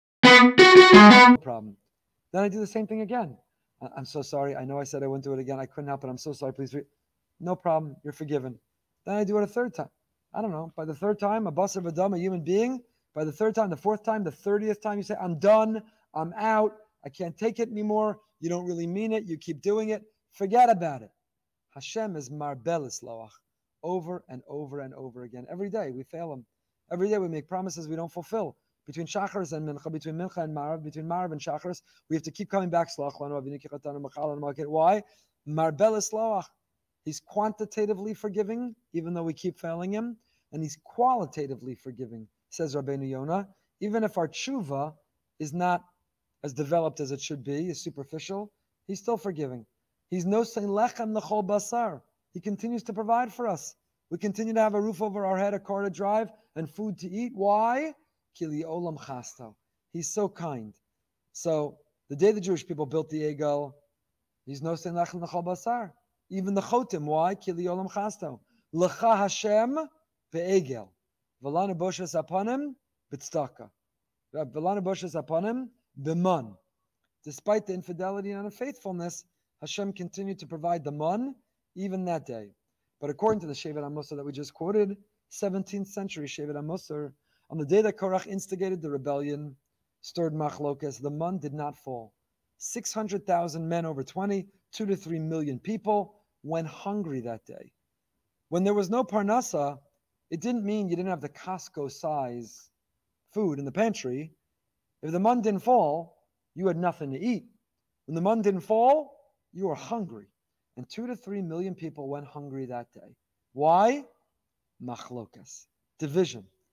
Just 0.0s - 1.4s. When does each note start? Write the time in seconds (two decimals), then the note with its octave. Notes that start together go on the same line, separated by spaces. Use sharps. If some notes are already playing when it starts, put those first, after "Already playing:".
0.25 B3
0.59 F#4
0.77 F#4
0.94 G#3
1.10 B3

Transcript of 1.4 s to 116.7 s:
problem. Then I do the same thing again. I'm so sorry. I know I said I wouldn't do it again. I couldn't help it. I'm so sorry. Please, no problem. You're forgiven. Then I do it a third time. I don't know. By the third time, a bus of a dumb, a human being, by the third time, the fourth time, the thirtieth time, you say, I'm done, I'm out, I can't take it anymore. You don't really mean it, you keep doing it, forget about it. Hashem is marbelis loach, over and over and over again. Every day we fail him. Every day we make promises we don't fulfill. Between Shachars and Mincha, between Mincha and Marav, between Marav and Shachars, we have to keep coming back. Why? Marbelis loach. He's quantitatively forgiving, even though we keep failing him, and he's qualitatively forgiving says Rabbeinu Yonah, even if our tshuva is not as developed as it should be, is superficial, he's still forgiving. He's no sein lechem lechol basar. He continues to provide for us. We continue to have a roof over our head, a car to drive, and food to eat. Why? Kili olam chasto. He's so kind. So the day the Jewish people built the Egel, he's no sein lechem l'chol basar. Even the chotim. Why? Kili olam chasto. L'cha Hashem ve'egel. V'lana boshes aponim b'tztaka. V'lana boshes aponim b'man. Despite the infidelity and unfaithfulness, Hashem continued to provide the man even that day. But according to the Shevet HaMusar that we just quoted, 17th century Shevet HaMusar, on the day that Korach instigated the rebellion, stirred machlokas, the man did not fall. 600,000 men over 20, 2 to 3 million people went hungry that day. When there was no parnasa, it didn't mean you didn't have the Costco size food in the pantry. If the man didn't fall, you had nothing to eat. When the man didn't fall, you were hungry. And two to three million people went hungry that day. Why? Machlokas. Division